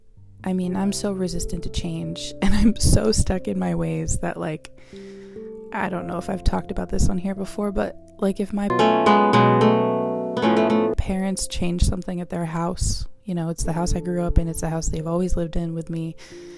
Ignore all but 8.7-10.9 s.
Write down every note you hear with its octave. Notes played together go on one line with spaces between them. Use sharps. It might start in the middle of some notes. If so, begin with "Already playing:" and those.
Already playing: B2 F#3 F4
A3 C#4
G#3 B3
B2 F#3 G#3
A3
B3
A2 F3 A3 C#4
A3
A3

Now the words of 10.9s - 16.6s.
parents change something at their house, you know, it's the house I grew up in, it's the house they've always lived in with me.